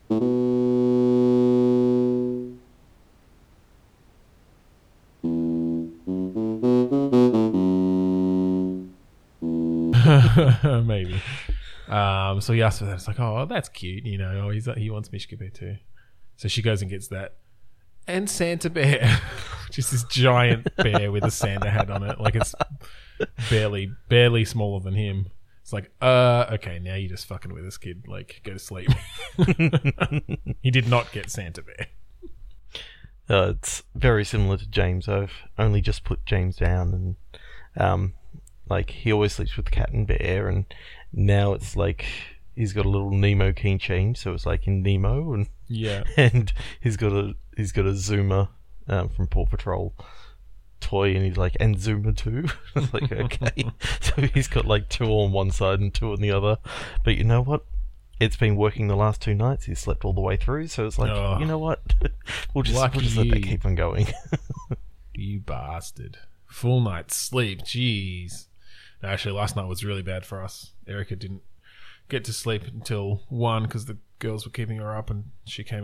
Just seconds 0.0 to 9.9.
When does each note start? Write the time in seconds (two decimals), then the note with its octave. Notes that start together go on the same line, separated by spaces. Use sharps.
0.10 A2
0.21 B2
5.24 E2
6.07 F#2
6.35 A2
6.63 B2
6.91 C#3
7.12 B2
7.33 A2
7.54 F#2
9.42 E2